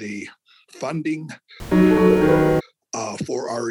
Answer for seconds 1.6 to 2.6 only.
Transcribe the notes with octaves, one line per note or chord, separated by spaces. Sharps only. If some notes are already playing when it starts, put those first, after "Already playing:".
F#3 D#4
A4
F#3
A#4
D#3
B4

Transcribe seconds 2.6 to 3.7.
uh, for our